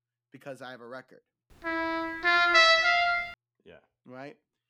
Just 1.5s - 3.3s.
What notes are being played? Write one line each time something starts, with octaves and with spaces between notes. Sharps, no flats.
E4
F4
E5
F5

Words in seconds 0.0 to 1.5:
because I have a record,